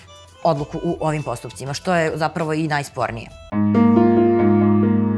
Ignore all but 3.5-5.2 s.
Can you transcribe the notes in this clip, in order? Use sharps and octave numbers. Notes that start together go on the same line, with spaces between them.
G#2
A#3
F4
F4
G#2
G#2
A#3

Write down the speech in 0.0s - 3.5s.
odluku u ovim postupcima, što je zapravo i najspornije.